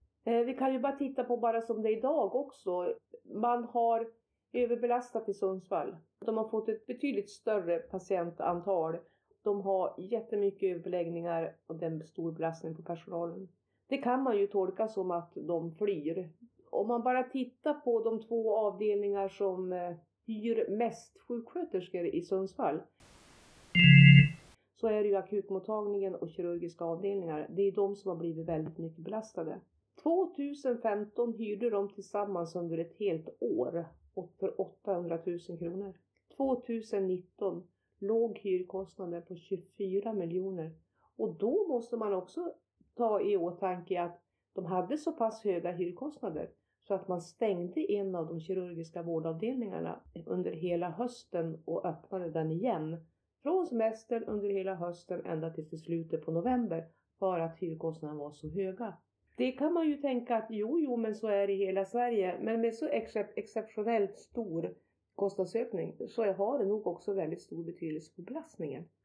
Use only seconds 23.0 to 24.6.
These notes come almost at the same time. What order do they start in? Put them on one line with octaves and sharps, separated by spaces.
F3 E3 C#3